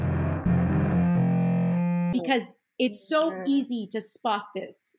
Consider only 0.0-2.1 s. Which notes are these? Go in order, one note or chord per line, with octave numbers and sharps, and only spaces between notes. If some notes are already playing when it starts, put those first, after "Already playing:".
Already playing: F2 C3 D#3 G3
F2 C3 F3 G#3
D#3 G3
D#3
F3
C3